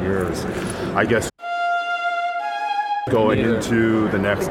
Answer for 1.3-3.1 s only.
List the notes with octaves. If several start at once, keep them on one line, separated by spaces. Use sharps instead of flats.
F5
G#5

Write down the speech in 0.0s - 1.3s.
years. I guess